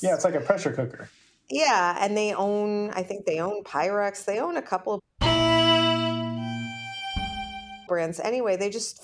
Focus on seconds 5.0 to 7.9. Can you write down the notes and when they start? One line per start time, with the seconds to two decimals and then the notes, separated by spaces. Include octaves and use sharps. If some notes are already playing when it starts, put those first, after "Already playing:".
5.21 A#2 E4
6.41 G5
7.16 G#3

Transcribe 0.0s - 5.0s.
yeah, it's like a pressure cooker. Yeah, and they own. I think they own Pyrex. They own a couple of